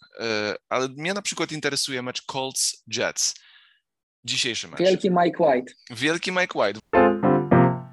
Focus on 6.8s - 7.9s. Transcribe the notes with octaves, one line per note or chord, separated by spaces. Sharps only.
G#3 C4 F4 A4
D3 G3 C4 F4
C3 F3 A#3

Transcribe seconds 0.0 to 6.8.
e, ale mnie na przykład interesuje mecz Colts-Jets. Dzisiejszy mecz. Wielki Mike White. Wielki Mike White.